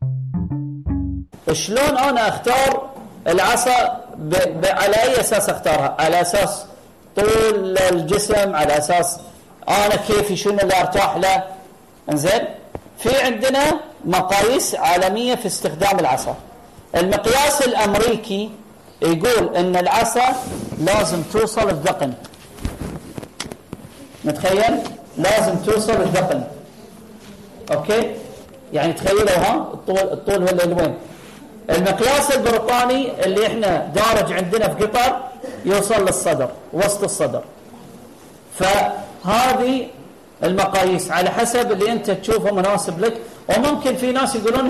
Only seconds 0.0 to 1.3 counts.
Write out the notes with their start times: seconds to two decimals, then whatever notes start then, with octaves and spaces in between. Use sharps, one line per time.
0.02 C3
0.34 D#1 G2 F3
0.50 C#3 D4
0.86 C#2 F#2 A3 C#4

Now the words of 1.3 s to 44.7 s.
شلون أنا أختار العصا ب... ب... على أي أساس أختارها؟ على أساس طول الجسم على أساس أنا كيفي شنو اللي أرتاح له؟ إنزين في عندنا مقاييس عالمية في استخدام العصا. المقياس الأمريكي يقول إن العصا لازم توصل الذقن نتخيل لازم توصل الذقن okay؟ يعني تخيلوا ها الطول الطول ولا الوين المقياس البريطاني اللي إحنا دارج عندنا في قطر يوصل للصدر وسط الصدر. فهذه المقاييس على حسب اللي انت تشوفه مناسب لك. وممكن في ناس يقولون